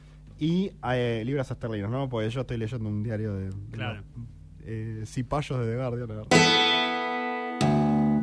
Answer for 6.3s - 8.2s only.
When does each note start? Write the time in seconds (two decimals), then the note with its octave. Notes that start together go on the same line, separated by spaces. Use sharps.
6.31 B3 E4 A4
7.61 D2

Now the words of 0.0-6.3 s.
y eh, libras esterlinas, ¿no? Porque yo estoy leyendo un diario de, de Claro. los, eh, cipayos de The Guardian.